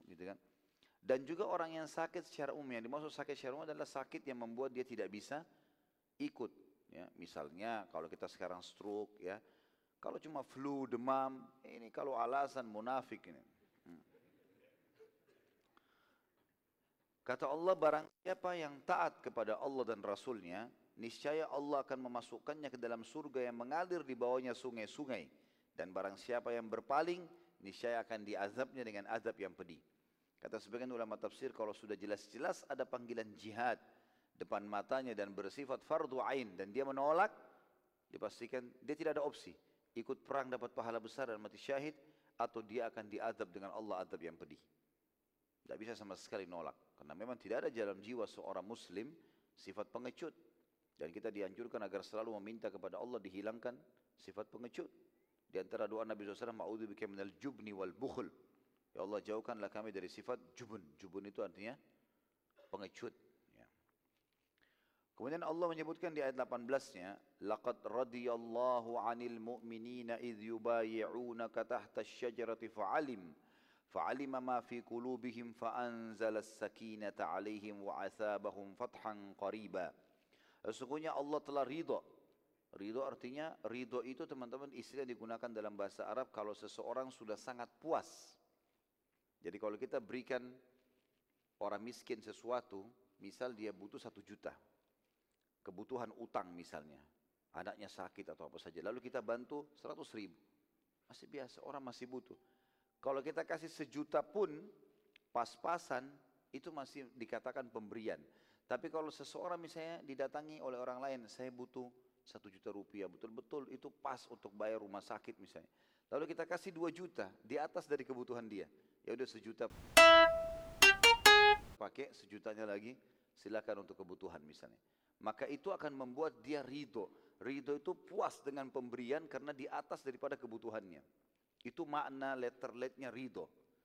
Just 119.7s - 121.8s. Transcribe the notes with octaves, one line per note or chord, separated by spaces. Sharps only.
E4
G4
A#4
G#4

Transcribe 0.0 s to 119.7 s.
gitu kan. Dan juga orang yang sakit secara umum, yang dimaksud sakit secara umum adalah sakit yang membuat dia tidak bisa ikut. Ya, misalnya kalau kita sekarang stroke, ya, kalau cuma flu, demam, ini kalau alasan munafik ini. Hmm. Kata Allah barang siapa yang taat kepada Allah dan Rasulnya, niscaya Allah akan memasukkannya ke dalam surga yang mengalir di bawahnya sungai-sungai dan barang siapa yang berpaling, niscaya akan diazabnya dengan azab yang pedih. Kata sebagian ulama tafsir, kalau sudah jelas-jelas ada panggilan jihad depan matanya dan bersifat fardu ain dan dia menolak, dipastikan dia tidak ada opsi. Ikut perang dapat pahala besar dan mati syahid atau dia akan diazab dengan Allah azab yang pedih. Tidak bisa sama sekali nolak. Karena memang tidak ada dalam jiwa seorang muslim sifat pengecut. Dan kita dianjurkan agar selalu meminta kepada Allah dihilangkan sifat pengecut. Di antara doa Nabi SAW, Ma'udhu bika minal jubni wal bukhul. Ya Allah jauhkanlah kami dari sifat jubun. Jubun itu artinya pengecut. Ya. Kemudian Allah menyebutkan di ayat 18-nya, Laqad radiyallahu anil mu'minina idh yubayi'unaka tahta syajarati fa'alim. فعلم ما في قلوبهم فأنزل السكينة عليهم وعثابهم فتحا قريبا. Sesungguhnya Allah telah ridha Ridho artinya, ridho itu teman-teman istilah digunakan dalam bahasa Arab kalau seseorang sudah sangat puas. Jadi kalau kita berikan orang miskin sesuatu, misal dia butuh satu juta. Kebutuhan utang misalnya. Anaknya sakit atau apa saja. Lalu kita bantu seratus ribu. Masih biasa, orang masih butuh. Kalau kita kasih sejuta pun, pas-pasan, itu masih dikatakan pemberian. Tapi kalau seseorang misalnya didatangi oleh orang lain, saya butuh satu juta rupiah betul-betul itu pas untuk bayar rumah sakit misalnya. Lalu kita kasih dua juta di atas dari kebutuhan dia. Ya udah sejuta